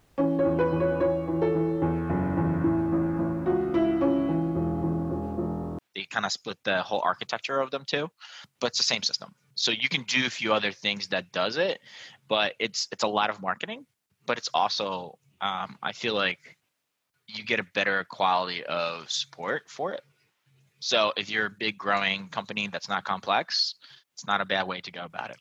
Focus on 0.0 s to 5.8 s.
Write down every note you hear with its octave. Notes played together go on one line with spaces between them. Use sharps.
E3 C#4
C#5
E2
B4
E2
C#5
E3 C#5
E3
A4
E3
E2
F#1
E2
A2
A1
A1
C#2 F#4
C#2 E4
C#2 C#4
E3
E1
E2
E1
E1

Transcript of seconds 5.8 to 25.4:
they kind of split the whole architecture of them too, but it's the same system. So you can do a few other things that does it, but it's it's a lot of marketing. But it's also, um, I feel like you get a better quality of support for it. So if you're a big growing company that's not complex, it's not a bad way to go about it.